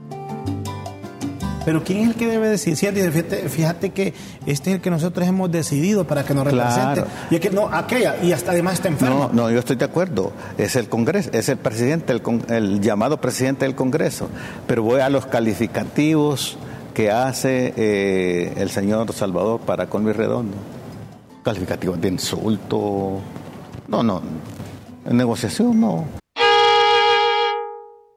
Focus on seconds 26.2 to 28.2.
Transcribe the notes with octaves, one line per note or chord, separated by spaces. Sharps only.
G#4 A#4